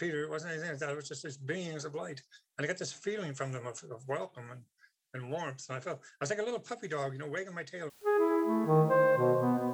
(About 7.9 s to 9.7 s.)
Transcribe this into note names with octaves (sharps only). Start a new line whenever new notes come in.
G#4
E4
A3
D#3
C5
B2
B3
B3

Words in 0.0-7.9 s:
Peter, it wasn't anything like that. It was just these beings of light. And I got this feeling from them of, of welcome and and warmth. And I felt I was like a little puppy dog, you know, wagging my tail.